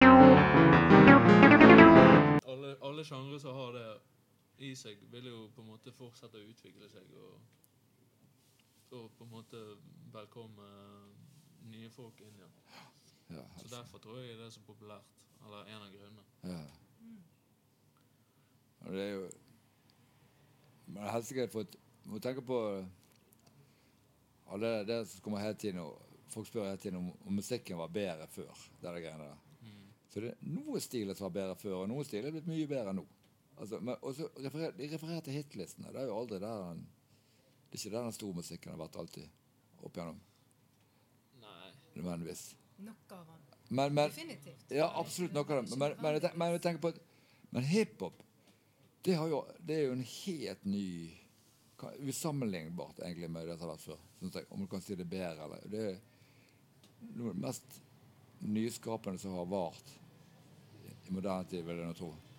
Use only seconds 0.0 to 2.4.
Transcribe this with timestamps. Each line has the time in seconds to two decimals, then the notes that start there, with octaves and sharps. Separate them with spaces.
0.01 F#2 C4
0.20 D3 F#3
0.37 D2
0.54 C#3 E3
0.73 E2
0.90 C3 D#3 G3
1.07 A#2 C#4
1.25 F3 G#3
1.42 A2 C#4
1.51 D4
1.60 E3 A3 C#4 D#4 F#4
1.69 F4
1.78 F2 E4
1.96 C3 E3 G#3 C4
2.13 D3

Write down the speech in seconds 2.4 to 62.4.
Alle, alle sjangre som har det i seg, vil jo på en måte fortsette å utvikle seg og, og på en måte velkomme nye folk inn igjen. Ja, Så derfor tror jeg det er så populært. Eller en av grunnene. Ja. Og det er jo Man har helst ikke fått Må tenke på alle det som kommer hele tiden og Folk spør hele tiden om, om musikken var bedre før. Det er det greiene der. Mm. Så det er stiler som var bedre før, og noen stiler er blitt mye bedre nå. Altså, men, og så referer, De refererer til hitlistene. Det er jo aldri der den Det er ikke der den store musikken har vært alltid opp igjennom. Nei. Nødvendigvis. Noe av den. Men, men, Definitivt. Ja, absolutt noe av det. Men, men, men jeg tenker på at Men hiphop Det, jo, det er jo en helt ny Usammenlignbart egentlig med det som har vært før. Synes jeg, om du kan si det bedre eller Det er noe av det mest nyskapende som har vart i moderne tid, vil jeg nå tro.